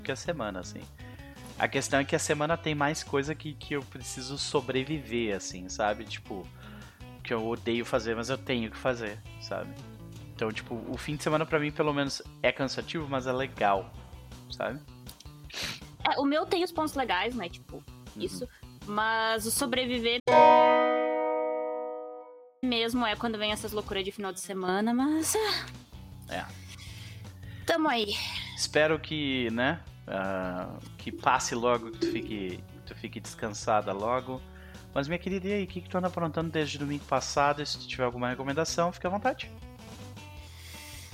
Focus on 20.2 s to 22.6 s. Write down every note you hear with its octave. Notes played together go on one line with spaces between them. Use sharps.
B3 D#4